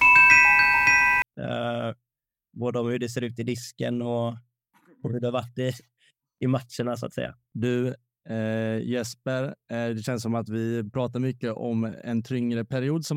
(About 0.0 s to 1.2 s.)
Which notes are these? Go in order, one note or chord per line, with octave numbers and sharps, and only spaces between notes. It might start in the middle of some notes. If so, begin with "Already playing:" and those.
B5 C#7 E7
G6 C#7 E7
G6 B6 D#7
G#5
G6
A#5
G6 B6 D#7
B5